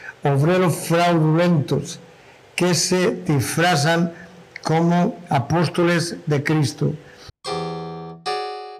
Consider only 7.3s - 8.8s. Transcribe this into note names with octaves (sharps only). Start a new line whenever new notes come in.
E2 G4 C5 C#6
F#4 G#4 C#5 D5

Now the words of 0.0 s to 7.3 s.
obreros fraudulentos, que se disfrazan como apóstoles de Cristo.